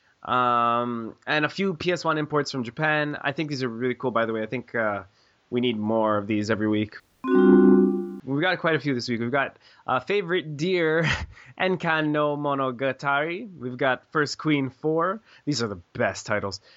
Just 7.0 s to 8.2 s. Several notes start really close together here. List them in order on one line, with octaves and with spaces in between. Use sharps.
C4 F#4 D4 G3 F4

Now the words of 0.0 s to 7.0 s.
um, and a few PS1 imports from Japan. I think these are really cool, by the way. I think uh, we need more of these every week.